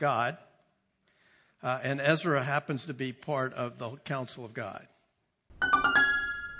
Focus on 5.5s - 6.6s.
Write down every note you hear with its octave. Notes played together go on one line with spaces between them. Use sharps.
F#6
D6
F6
G#6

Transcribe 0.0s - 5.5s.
God. Uh, and Ezra happens to be part of the counsel of God.